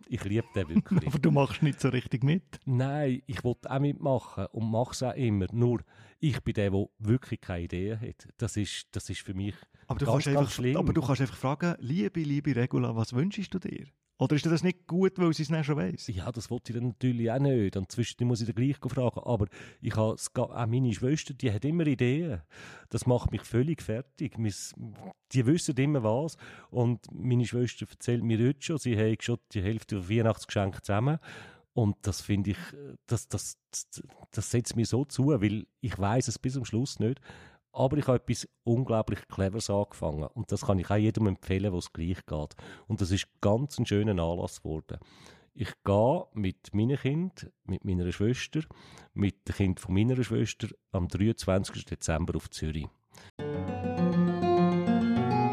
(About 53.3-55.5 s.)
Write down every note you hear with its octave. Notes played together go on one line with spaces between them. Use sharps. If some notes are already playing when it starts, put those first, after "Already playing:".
D3
F#2
B3
B3
F3
F3
F4
F4
F3
F3
A#3
A#3
B2
G#4